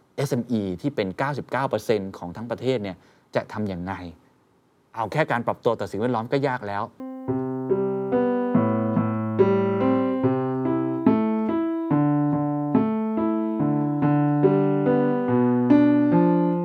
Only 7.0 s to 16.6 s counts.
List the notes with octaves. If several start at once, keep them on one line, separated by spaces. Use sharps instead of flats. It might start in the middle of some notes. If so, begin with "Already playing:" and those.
Already playing: C4
C3
G3
B3
A2
A2
G3
C4
C3
E4
A3
E4
D3
D3
A3
E4
D3
D3
G3
B3
B2
D4
F3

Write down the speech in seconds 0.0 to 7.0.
SME ที่เป็น 99%ของทั้งประเทศเนี่ย จะทำอยังไงเอาแค่การปรับตัวต่อสิ่งแวดล้อมก็ยากแล้ว